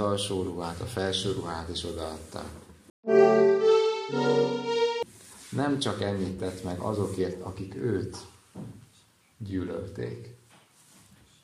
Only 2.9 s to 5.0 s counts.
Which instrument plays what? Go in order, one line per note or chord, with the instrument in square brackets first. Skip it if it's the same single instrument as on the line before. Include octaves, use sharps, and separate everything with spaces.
[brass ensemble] C#3 F#3 A3 [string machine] G4
[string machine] A4
[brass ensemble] C#3 F#3 B3 D4 [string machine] A#4
[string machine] A#4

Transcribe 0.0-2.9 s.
alsó ruhát, a felső ruhát is odaadta.